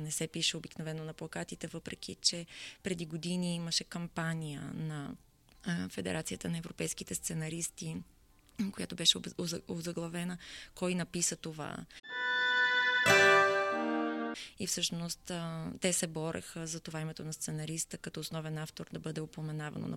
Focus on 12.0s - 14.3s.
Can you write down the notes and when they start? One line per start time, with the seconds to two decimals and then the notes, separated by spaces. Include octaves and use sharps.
12.10 B4 A6
13.06 G4 D5 E5
13.72 A#3 D#4